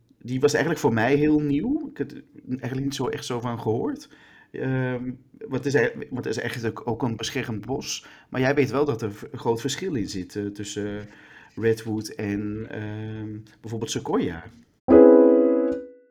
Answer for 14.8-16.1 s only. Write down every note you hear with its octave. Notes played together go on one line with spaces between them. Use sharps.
C4 C#4 E4 G#4 B4